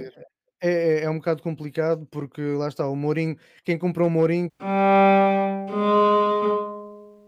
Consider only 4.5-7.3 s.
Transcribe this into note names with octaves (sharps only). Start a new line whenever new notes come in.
G3
G#3